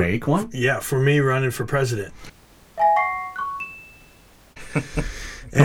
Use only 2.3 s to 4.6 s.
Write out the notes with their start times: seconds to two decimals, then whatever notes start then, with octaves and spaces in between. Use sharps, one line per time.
2.78 E5 G#5 A#6
2.96 F#5 C#6 A#6 C7
3.36 C#6 F#6
3.60 E7